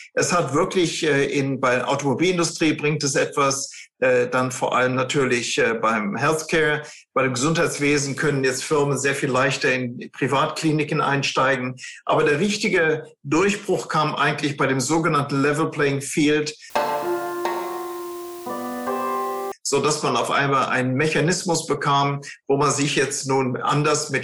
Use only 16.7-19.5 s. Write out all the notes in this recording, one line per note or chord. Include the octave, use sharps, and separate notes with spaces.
D3 F3 D4
F4
F#3
B3 D5
G4 C5 G#5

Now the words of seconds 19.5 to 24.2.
so dass man auf einmal einen Mechanismus bekam, wo man sich jetzt nun anders mit